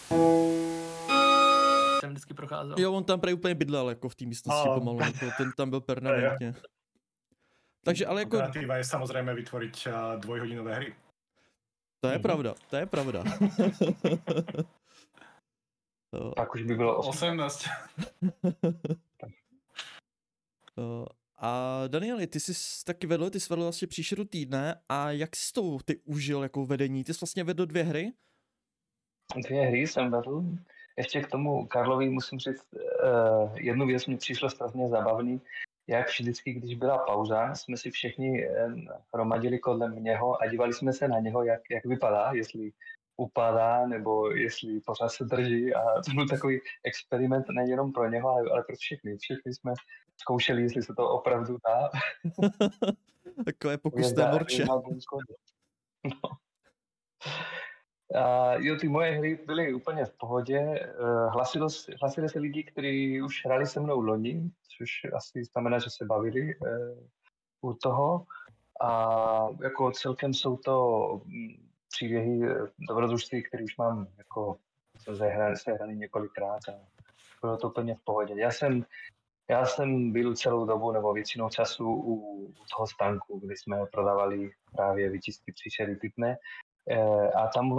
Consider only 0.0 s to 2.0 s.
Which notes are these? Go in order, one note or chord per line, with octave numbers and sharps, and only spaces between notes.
E3
C#4 D#6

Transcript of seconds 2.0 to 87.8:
jsem vždycky procházel. Jo, on tam prej úplně bydlel, jako v té místnosti oh. pomalu, jako ten tam byl permanentně. Takže ale jako... Alternativa je samozřejmě vytvořit dvojhodinové hry. To je mm-hmm. pravda, to je pravda. Tak už by bylo 18. a Danieli, ty jsi taky vedl, ty jsi vedl vlastně příšeru týdne a jak jsi to ty užil jako vedení? Ty jsi vlastně vedl dvě hry? Dvě hry jsem vedl. Ještě k tomu Karlovi musím říct, uh, jednu věc mi přišlo strašně zábavný jak vždycky, když byla pauza, jsme si všichni eh, hromadili kolem něho a dívali jsme se na něho, jak, jak vypadá, jestli upadá, nebo jestli pořád se drží a to byl takový experiment nejenom pro něho, ale, ale pro všechny. Všichni jsme zkoušeli, jestli se to opravdu dá. Takové pokusné morče. No. A jo, ty moje hry byly úplně v pohodě. Eh, hlasilo, hlasili se lidi, kteří už hráli se mnou loni, což asi znamená, že se bavili uh, u toho. A jako celkem jsou to mm, příběhy eh, dobrodružství, které už mám jako zahraný několikrát a bylo to úplně v pohodě. Já jsem, já jsem byl celou dobu nebo většinou času u, u toho stanku, kdy jsme prodávali právě vyčistky příšery pitné a tam